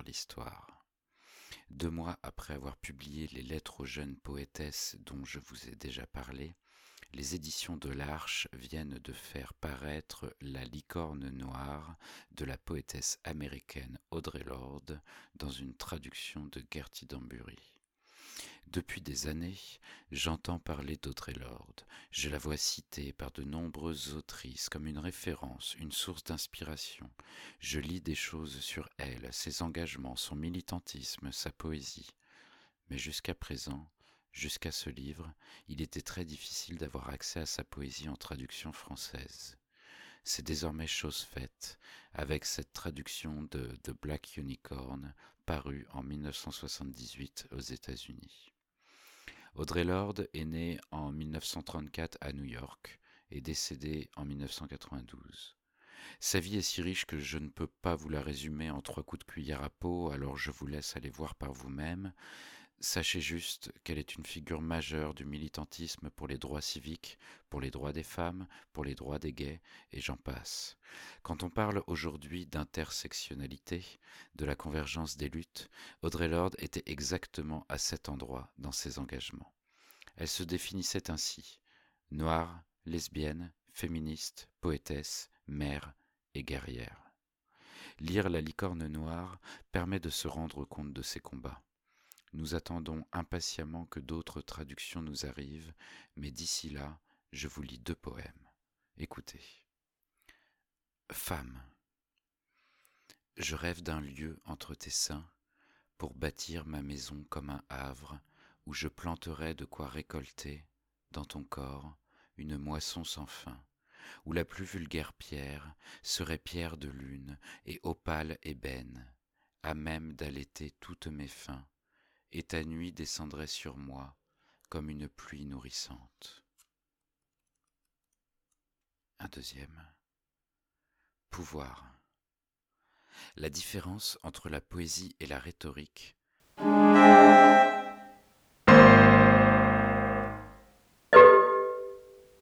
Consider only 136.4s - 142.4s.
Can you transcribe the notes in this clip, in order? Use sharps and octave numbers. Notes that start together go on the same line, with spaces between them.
G#3 D4
C4 E5 G5
G#1 A#3 C5 C6
G4 A4 B4 D#5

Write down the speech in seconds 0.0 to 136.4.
l'histoire. Deux mois après avoir publié les lettres aux jeunes poétesses dont je vous ai déjà parlé, les éditions de l'Arche viennent de faire paraître La licorne noire de la poétesse américaine Audre Lorde dans une traduction de Gertie Dambury. Depuis des années, j'entends parler d'Audre Lorde. Je la vois citée par de nombreuses autrices comme une référence, une source d'inspiration. Je lis des choses sur elle, ses engagements, son militantisme, sa poésie. Mais jusqu'à présent, jusqu'à ce livre, il était très difficile d'avoir accès à sa poésie en traduction française. C'est désormais chose faite avec cette traduction de The Black Unicorn parue en 1978 aux États-Unis. Audre Lorde est née en 1934 à New York et décédée en 1992. Sa vie est si riche que je ne peux pas vous la résumer en trois coups de cuillère à peau, alors je vous laisse aller voir par vous-même. Sachez juste qu'elle est une figure majeure du militantisme pour les droits civiques, pour les droits des femmes, pour les droits des gays, et j'en passe. Quand on parle aujourd'hui d'intersectionnalité, de la convergence des luttes, Audre Lorde était exactement à cet endroit dans ses engagements. Elle se définissait ainsi noire, lesbienne, féministe, poétesse, mère et guerrière. Lire La licorne noire permet de se rendre compte de ces combats. Nous attendons impatiemment que d'autres traductions nous arrivent, mais d'ici là, je vous lis deux poèmes. Écoutez. Femme. Je rêve d'un lieu entre tes seins pour bâtir ma maison comme un havre où je planterai de quoi récolter, dans ton corps, une moisson sans fin, où la plus vulgaire pierre serait pierre de lune et opale ébène, à même d'allaiter toutes mes fins, et ta nuit descendrait sur moi comme une pluie nourrissante. Un deuxième. Pouvoir. La différence entre la poésie et la rhétorique,